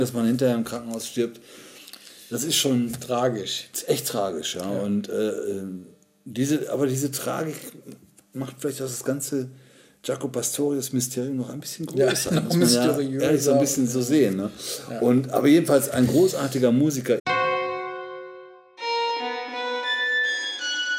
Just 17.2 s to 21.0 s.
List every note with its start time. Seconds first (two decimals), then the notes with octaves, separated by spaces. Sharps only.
17.26 F#4 C5
18.79 A#4
19.20 B3
19.51 B4
19.86 A6
20.25 G#6
20.62 F#6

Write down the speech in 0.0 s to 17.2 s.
dass man hinterher im Krankenhaus stirbt, das ist schon tragisch. Ist echt tragisch, ja. ja. Und äh, äh, diese, aber diese Tragik macht vielleicht das Ganze Jaco Pastorius Mysterium noch ein bisschen größer. Ja, muss man ja ehrlich so ein bisschen so sehen. Ne? Ja. Und, aber jedenfalls ein großartiger Musiker.